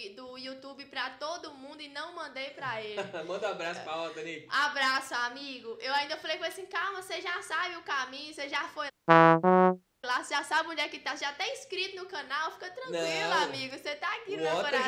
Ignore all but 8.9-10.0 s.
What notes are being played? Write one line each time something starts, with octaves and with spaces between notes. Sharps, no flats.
E3
F#3